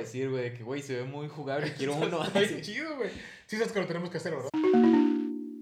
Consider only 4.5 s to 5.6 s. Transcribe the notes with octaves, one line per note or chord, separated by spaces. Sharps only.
D#4
F#4
A#3
E4
D4